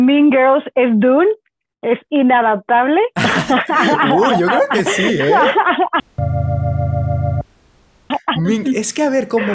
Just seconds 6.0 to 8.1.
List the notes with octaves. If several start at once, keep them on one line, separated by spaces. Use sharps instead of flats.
F2 A2 C#3 D5 F5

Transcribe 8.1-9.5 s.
es que, a ver, como